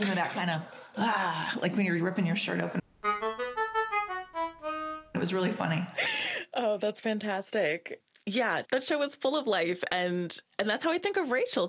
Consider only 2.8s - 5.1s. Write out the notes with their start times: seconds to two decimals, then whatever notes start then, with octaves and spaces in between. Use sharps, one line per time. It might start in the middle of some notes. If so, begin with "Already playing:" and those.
3.04 G#3
3.22 A3
3.39 B3
3.57 A4
3.74 A4
3.92 G#4
4.09 F#4
4.35 E4
4.61 D#4